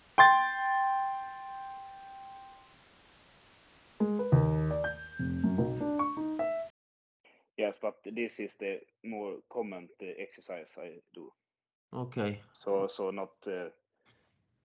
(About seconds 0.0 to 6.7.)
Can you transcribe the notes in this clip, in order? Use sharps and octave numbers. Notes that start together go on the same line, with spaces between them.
G5 C6 A6
G#3
B4
D#2
D5
G6
F1
F#2
B1
D4
C#6
D#4
E5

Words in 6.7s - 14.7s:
yes, but this is the more common exercise I do. Okay. So so not uh,